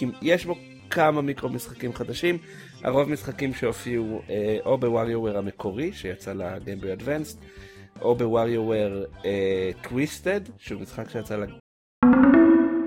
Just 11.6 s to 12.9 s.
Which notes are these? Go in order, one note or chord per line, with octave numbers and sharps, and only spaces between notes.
B3
C4
C#4
E4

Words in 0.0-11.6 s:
יש בו כמה מיקרו משחקים חדשים, הרוב משחקים שהופיעו אה, או בווריואר המקורי שיצא לגיימבוי אדוונסט, או בווריואר טוויסטד, שהוא משחק שיצא